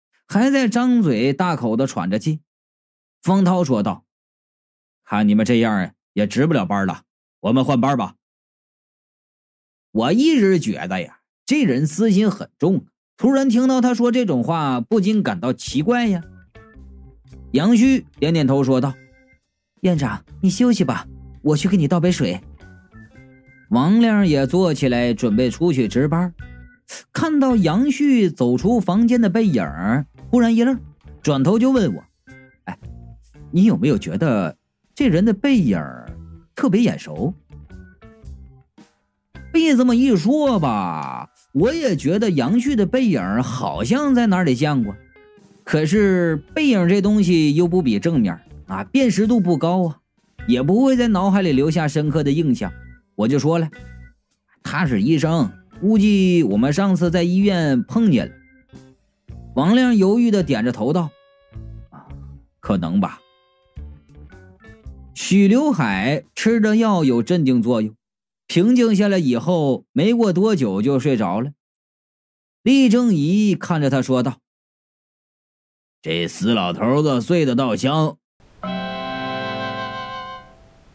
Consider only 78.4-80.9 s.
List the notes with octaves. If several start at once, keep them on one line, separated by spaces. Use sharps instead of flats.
A2 C3 F#3 G3 C5 E5 F#5 G5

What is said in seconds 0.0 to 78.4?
还在张嘴大口的喘着气。方涛说道：“看你们这样也值不了班了，我们换班吧。”我一直觉得呀，这人私心很重。突然听到他说这种话，不禁感到奇怪呀。杨旭点点头说道：“院长，你休息吧，我去给你倒杯水。”王亮也坐起来，准备出去值班。看到杨旭走出房间的背影，忽然一愣，转头就问我：“哎，你有没有觉得这人的背影特别眼熟？”被这么一说吧，我也觉得杨旭的背影好像在哪里见过。可是背影这东西又不比正面啊，辨识度不高啊，也不会在脑海里留下深刻的印象。我就说了，他是医生，估计我们上次在医院碰见了。王亮犹豫的点着头道：“啊，可能吧。”许刘海吃着药有镇定作用。平静下来以后，没过多久就睡着了。厉正仪看着他说道：“这死老头子睡得倒香，